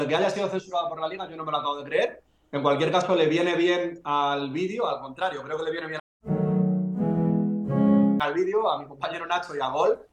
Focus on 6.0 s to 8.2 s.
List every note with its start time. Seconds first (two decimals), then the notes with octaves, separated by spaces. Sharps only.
6.25 D#3 F#3 A3
6.95 E3 G#3 B3
7.66 C#3 F3 G#3 C#4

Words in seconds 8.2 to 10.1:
al vídeo, a mi compañero Nacho y a Gol,